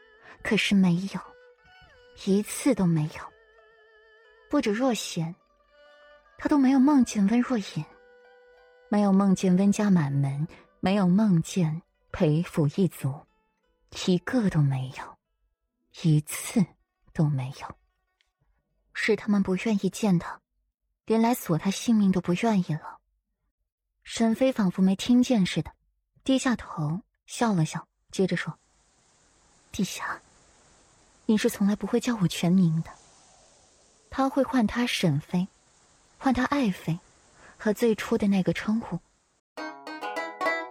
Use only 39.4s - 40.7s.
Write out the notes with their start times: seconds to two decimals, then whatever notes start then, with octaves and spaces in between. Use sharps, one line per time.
39.57 C#3 D#4
39.87 D#4
40.02 G#3 B3
40.16 E4
40.41 F#4
40.45 B2 E4